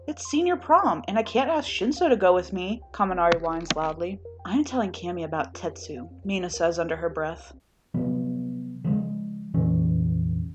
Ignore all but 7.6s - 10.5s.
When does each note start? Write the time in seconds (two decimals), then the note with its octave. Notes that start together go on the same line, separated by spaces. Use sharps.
7.94 C3 F3 F#3 B3
8.84 C#3 F3 G#3
9.54 F1 A#1 E3 C#4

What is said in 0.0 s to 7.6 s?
It's senior prom, and I can't ask Shinso to go with me, Kaminari whines loudly. I'm telling Kami about Tetsu, Mina says under her breath.